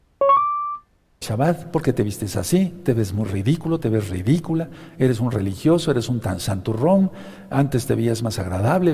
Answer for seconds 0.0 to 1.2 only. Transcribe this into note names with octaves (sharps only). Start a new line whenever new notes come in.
C#5
C#6
D6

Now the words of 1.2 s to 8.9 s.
Shabbat? ¿Por qué te vistes así? Te ves muy ridículo, te ves ridícula, eres un religioso, eres un tan santurrón, antes te veías más agradable